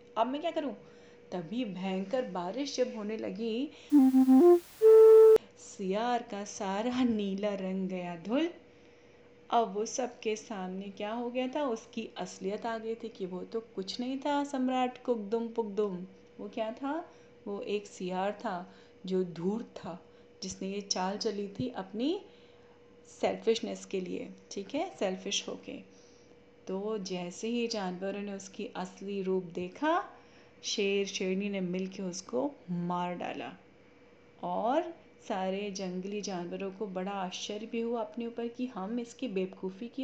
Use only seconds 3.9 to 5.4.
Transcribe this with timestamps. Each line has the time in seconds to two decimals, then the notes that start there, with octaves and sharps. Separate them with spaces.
3.92 D4
3.99 C4
4.12 C4
4.26 C4
4.41 F4
4.82 A4